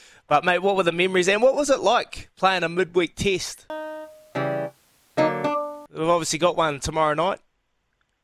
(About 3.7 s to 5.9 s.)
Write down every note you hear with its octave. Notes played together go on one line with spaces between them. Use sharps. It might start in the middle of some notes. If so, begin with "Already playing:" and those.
Already playing: D#4
C#3 E3 G3
D3 F#3 A#3 D#4
D4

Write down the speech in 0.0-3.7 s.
But mate, what were the memories, and what was it like playing a midweek test?